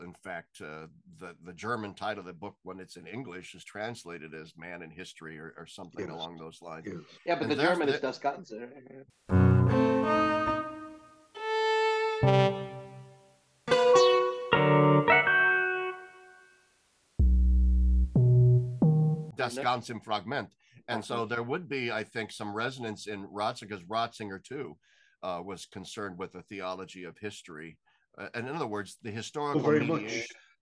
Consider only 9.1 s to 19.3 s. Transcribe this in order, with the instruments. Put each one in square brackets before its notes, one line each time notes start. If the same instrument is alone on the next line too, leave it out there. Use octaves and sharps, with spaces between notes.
[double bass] F#2 B2
A3 C4
D#4
[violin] A4
[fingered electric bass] C3 [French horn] G3
[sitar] A#3 B4
F#4
[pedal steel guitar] D3 F#3 A#4
A#4 E5 F#5
F#4 G6
[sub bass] B1
B2
D#3